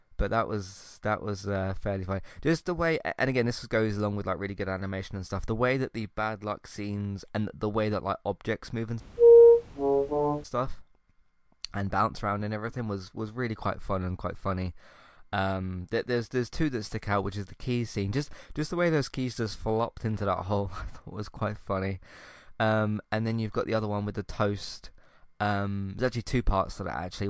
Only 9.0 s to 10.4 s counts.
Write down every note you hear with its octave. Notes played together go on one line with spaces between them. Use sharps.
A#4
C#3
D3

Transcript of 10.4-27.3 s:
stuff and bounce around and everything was was really quite fun and quite funny. Um, there's there's two that stick out, which is the keys scene. Just just the way those keys just flopped into that hole, I thought was quite funny. Um, and then you've got the other one with the toast. Um, there's actually two parts to that actually.